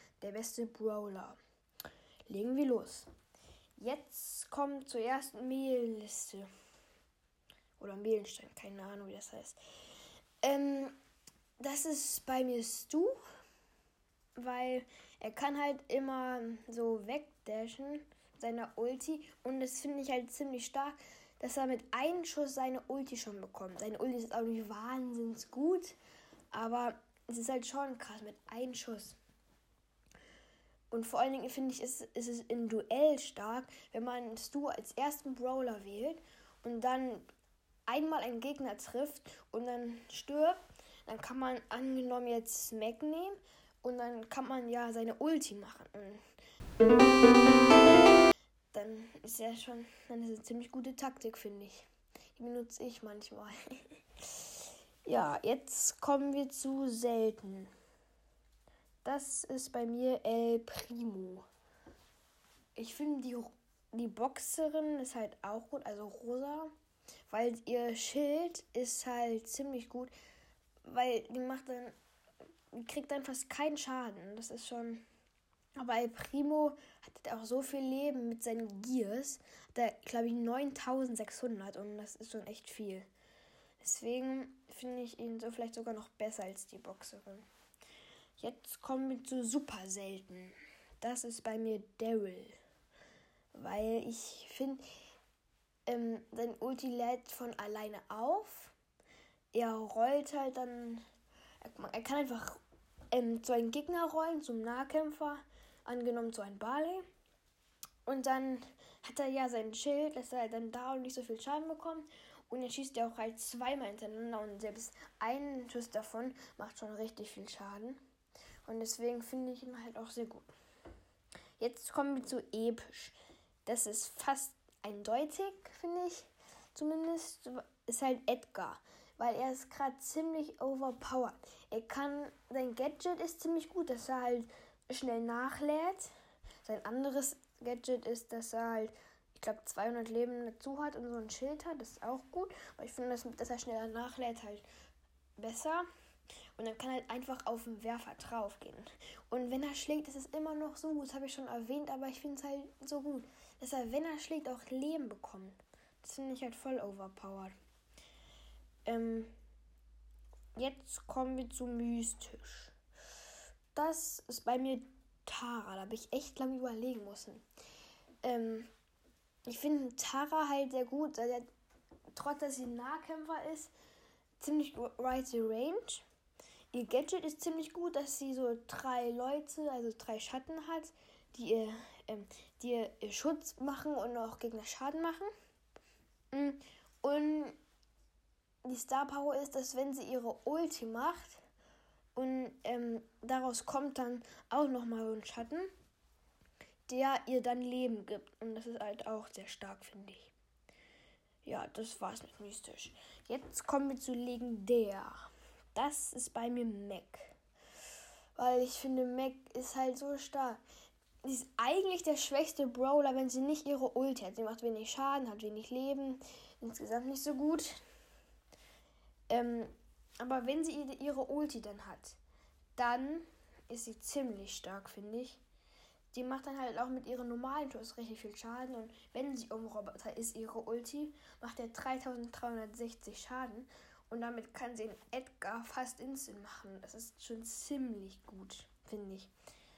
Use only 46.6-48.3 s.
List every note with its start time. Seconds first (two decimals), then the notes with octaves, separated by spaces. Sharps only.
46.80 A3
46.89 B3
46.99 C4 G4
47.23 B3
47.34 G4
47.46 C4
47.70 E4 A4
47.86 E4
47.94 F4
48.06 G4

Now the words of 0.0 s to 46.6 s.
der beste Brawler. Legen wir los. Jetzt kommt zur ersten Mailliste. Oder Mehlenstein, keine Ahnung wie das heißt. Ähm, das ist bei mir Stu weil er kann halt immer so wegdashen, seiner Ulti. Und das finde ich halt ziemlich stark, dass er mit einem Schuss seine Ulti schon bekommt. Seine Ulti ist auch nicht wahnsinnig gut, aber es ist halt schon krass mit einem Schuss. Und vor allen Dingen finde ich, ist, ist es in Duell stark, wenn man Stu als ersten Brawler wählt und dann einmal einen Gegner trifft und dann stirbt, dann kann man angenommen jetzt Smack nehmen und dann kann man ja seine Ulti machen. Und